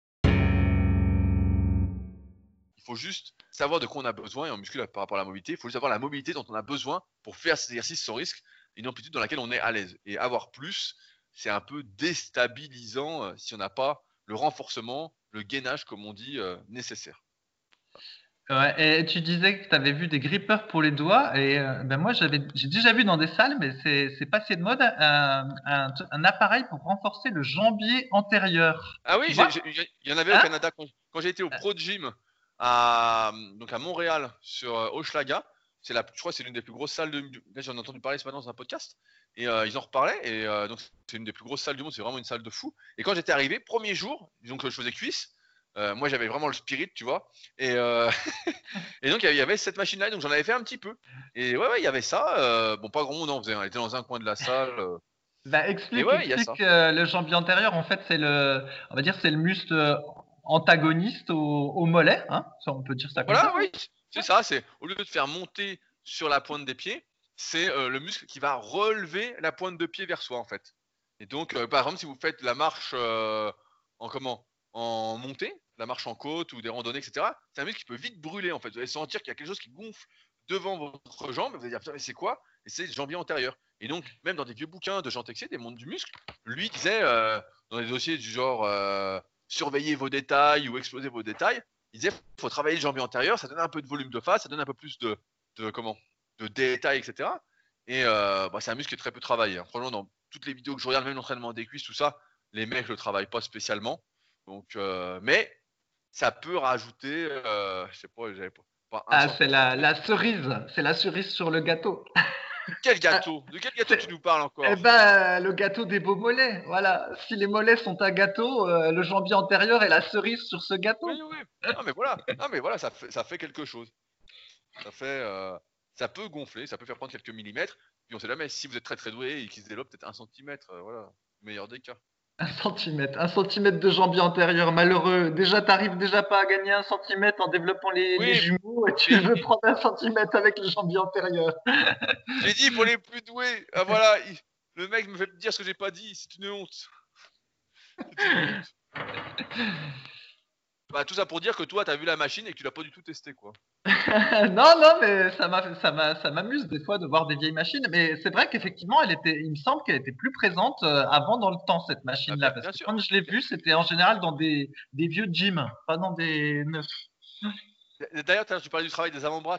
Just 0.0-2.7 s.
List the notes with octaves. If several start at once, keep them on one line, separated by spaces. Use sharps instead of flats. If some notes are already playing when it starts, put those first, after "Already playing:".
C#2 F#2 A2 C3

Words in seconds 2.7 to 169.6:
Il faut juste savoir de quoi on a besoin. Et en muscu, par rapport à la mobilité, il faut juste avoir la mobilité dont on a besoin pour faire cet exercice sans risque, une amplitude dans laquelle on est à l'aise. Et avoir plus, c'est un peu déstabilisant euh, si on n'a pas le renforcement, le gainage, comme on dit, euh, nécessaire et tu disais que tu avais vu des grippers pour les doigts. Et euh, ben moi, j'avais, j'ai déjà vu dans des salles, mais c'est, c'est passé de mode, un, un, appareil pour renforcer le jambier antérieur. Ah oui, il y en avait au hein Canada quand, j'ai été au Pro Gym à, donc à Montréal sur euh, Hochelaga. C'est la, je crois que c'est l'une des plus grosses salles de. J'en ai entendu parler ce matin dans un podcast. Et euh, ils en reparlaient. Et donc, c'est une des plus grosses salles du monde. C'est vraiment une salle de fou. Et quand j'étais arrivé, premier jour, disons que je faisais cuisse. Euh, moi, j'avais vraiment le spirit, tu vois. Et, euh, et donc, il y avait cette machine-là, donc j'en avais fait un petit peu. Et ouais, ouais, il y avait ça. Euh, bon, pas grand monde en faisait. On était dans un coin de la salle. Bah, explique, le jambier antérieur, en fait, c'est le, on va dire, c'est le muscle antagoniste au, mollet, hein, ça, on peut dire ça comme voilà, ça. oui. C'est ça, c'est au lieu de faire monter sur la pointe des pieds, c'est le muscle qui va relever la pointe de pied vers soi en fait. Et donc, par exemple, si vous faites la marche en comment? En montée, la marche en côte ou des randonnées, etc., c'est un muscle qui peut vite brûler en fait. Vous allez sentir qu'il y a quelque chose qui gonfle devant votre jambe. Vous allez dire, mais c'est quoi? Et c'est le jambier antérieur. Et donc, même dans des vieux bouquins de Jean Texier, des mondes du muscle, lui disait, dans des dossiers du genre surveiller vos détails ou exploser vos détails, il disait faut travailler le jambier antérieur, ça donne un peu de volume de face, ça donne un peu plus de, comment de détails, etc. Et euh, bah, c'est un muscle qui est très peu travaillé. Hein. Franchement, dans toutes les vidéos que je regarde, même l'entraînement des cuisses, tout ça, les mecs ne le travaillent pas spécialement. Donc, euh, mais ça peut rajouter, euh, je sais pas, j'avais pas. ah, c'est la, la, cerise, c'est la cerise sur le gâteau. Quel gâteau? De quel gâteau tu nous parles encore? Eh ben, le gâteau des beaux mollets. Voilà. Si les mollets sont un gâteau, euh, le jambier antérieur est la cerise sur ce gâteau. Oui, oui. Non, mais voilà. Non, mais voilà, ça fait, ça fait quelque chose. Ça fait, euh, ça peut gonfler, ça peut faire prendre quelques millimètres. Puis on sait jamais. Si vous êtes très très doué et qu'il se développe peut-être un centimètre, euh, voilà, meilleur des cas. Un centimètre, un centimètre de jambier antérieur, malheureux. Déjà, t'arrives déjà pas à gagner un centimètre en développant les, jumeaux et tu veux prendre un centimètre avec le jambier antérieur. J'ai dit pour les plus doués. Ah voilà, le mec me fait dire ce que j'ai pas dit, c'est une honte. Une honte. Bah, tout ça pour dire que toi, tu as vu la machine et que tu l'as pas du tout testé, quoi. non, non, mais ça m'amuse des fois de voir des vieilles machines. Mais c'est vrai qu'effectivement, elle était, il me semble qu'elle était plus présente euh, avant dans le temps, cette machine-là. Ah, parce que quand je l'ai vue, c'était en général dans des, vieux gyms, pas dans des neufs. D'ailleurs, tu parlais du travail des avant-bras.